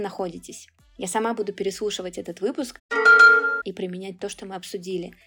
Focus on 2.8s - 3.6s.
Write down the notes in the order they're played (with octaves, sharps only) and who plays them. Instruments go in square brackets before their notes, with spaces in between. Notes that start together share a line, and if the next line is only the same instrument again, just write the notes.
[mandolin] A#3 C#4 A4
F6
F6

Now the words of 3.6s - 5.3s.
и применять то, что мы обсудили,